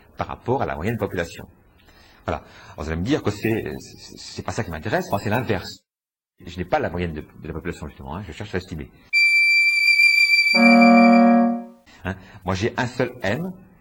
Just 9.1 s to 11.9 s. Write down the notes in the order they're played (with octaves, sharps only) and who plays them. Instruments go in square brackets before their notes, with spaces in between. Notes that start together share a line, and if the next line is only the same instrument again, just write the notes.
[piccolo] D7
[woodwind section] F#3 G3 A#3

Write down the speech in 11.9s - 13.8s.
Hein. Moi j'ai un seul m